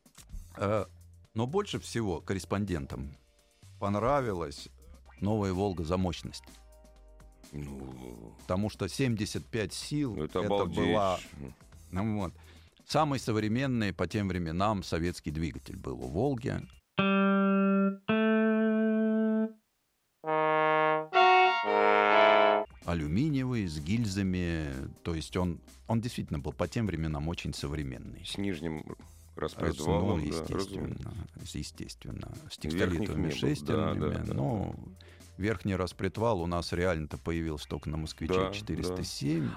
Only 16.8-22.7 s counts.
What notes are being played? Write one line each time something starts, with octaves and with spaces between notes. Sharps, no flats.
G3
A3
D#3
F#4 F5 A#5 C#6
G#2 A#4
E4 A4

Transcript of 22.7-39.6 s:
Алюминиевый, с гильзами. То есть он, он действительно был по тем временам очень современный. С нижним Ну, распредвалом, да, естественно, естественно. С текстолитовыми шестернями. да, да, да, но верхний распредвал у нас реально-то появился только на «Москвиче» Да, 407.